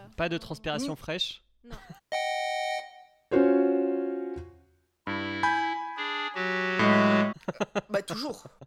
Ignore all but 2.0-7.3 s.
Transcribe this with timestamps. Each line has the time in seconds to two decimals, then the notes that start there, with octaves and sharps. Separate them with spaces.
2.12 D#5 F#5 G5
3.31 C#4 F4 F#4 C5 C#5
5.07 G2 E4
5.43 G#5 B5 G6
5.97 D4 G#4
6.35 F#3 F#4 G4
6.79 A2 G#3